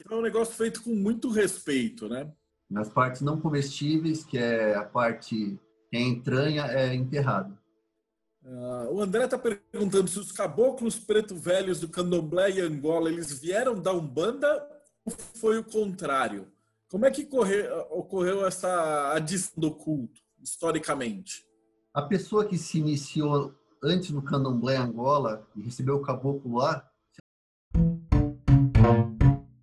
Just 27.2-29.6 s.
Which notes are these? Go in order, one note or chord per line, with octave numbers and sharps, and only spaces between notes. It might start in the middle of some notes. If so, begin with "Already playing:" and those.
E3
D3
C#3
A2
A#2
C#3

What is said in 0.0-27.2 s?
Então é um negócio feito com muito respeito, né? Nas partes não comestíveis, que é a parte que é entranha, é enterrado. Uh, o André está perguntando se os caboclos preto velhos do Candomblé e Angola eles vieram da Umbanda ou foi o contrário? Como é que ocorreu essa adição do culto, historicamente? A pessoa que se iniciou antes no Candomblé Angola e recebeu o caboclo lá, se